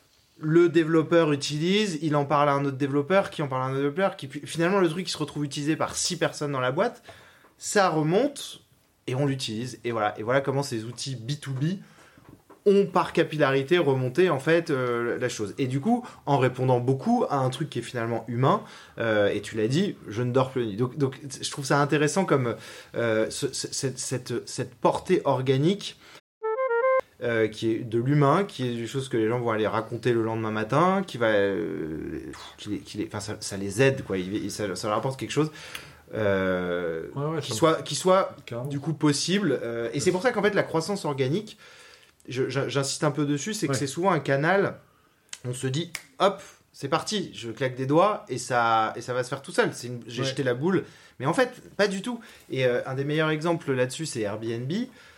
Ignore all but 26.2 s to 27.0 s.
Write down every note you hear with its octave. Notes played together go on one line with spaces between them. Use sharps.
A4
C5
A#4
C5